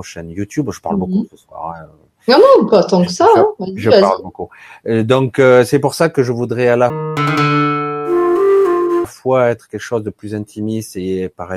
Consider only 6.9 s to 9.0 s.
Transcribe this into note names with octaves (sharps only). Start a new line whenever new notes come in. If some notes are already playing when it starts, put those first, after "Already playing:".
Already playing: D#3
D3
D#3
D3
F4
G4
F4
F4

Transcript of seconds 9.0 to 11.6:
fois être quelque chose de plus intimiste et par